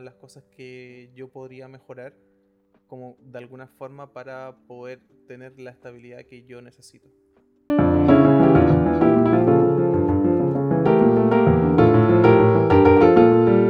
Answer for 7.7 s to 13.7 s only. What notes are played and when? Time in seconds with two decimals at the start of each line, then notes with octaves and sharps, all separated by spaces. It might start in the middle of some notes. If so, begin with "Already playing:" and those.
Already playing: D4
7.79 F2
7.94 D3
8.08 C#3 C#4 E4
8.25 C#3
8.40 E3 G4
8.55 E2 D4 F4
8.70 E2
8.86 E3
9.01 A#2 E4 G4
9.16 A#2
9.26 E4
9.32 F3 F4
9.40 G4
9.47 C#3 F4 A4
9.62 C#3
9.78 F3
9.94 G2
10.09 G2
10.24 F3
10.40 C#3
10.55 C#3
10.71 E3
10.86 A3 G4 A#4
11.01 A#2
11.16 A3
11.31 A#3 G4 A#4
11.47 E2
11.62 D3
11.78 A2 F4 A4
11.94 A2
12.09 F3
12.24 A2 G4 A#4
12.39 A2
12.55 E3
12.70 G2 G4 A#4
12.85 G2 G4 A#4
12.97 G4
13.01 F3 F4 A4
13.16 A#2 F4 A4
13.32 A#2
13.47 G3